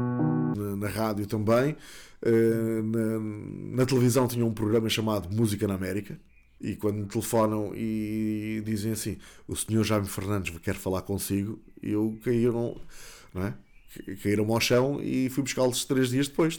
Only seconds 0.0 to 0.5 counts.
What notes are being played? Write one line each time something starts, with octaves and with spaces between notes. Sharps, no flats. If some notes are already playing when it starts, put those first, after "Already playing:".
Already playing: B2
D#3